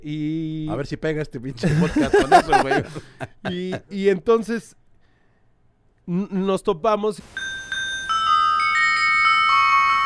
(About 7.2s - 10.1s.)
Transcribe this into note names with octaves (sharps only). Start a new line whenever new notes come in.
G6
G6
G6
E6
D#6
C#7
A#6
C#7
E6
C#6
C#6
E6